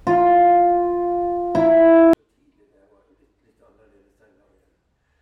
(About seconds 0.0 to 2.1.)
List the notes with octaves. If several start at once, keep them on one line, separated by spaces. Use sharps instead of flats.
F4
E4